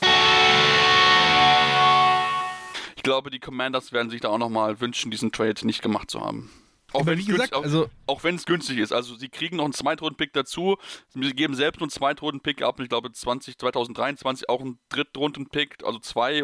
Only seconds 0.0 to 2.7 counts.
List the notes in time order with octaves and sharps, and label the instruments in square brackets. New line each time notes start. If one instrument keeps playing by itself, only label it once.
[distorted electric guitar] F#4 A4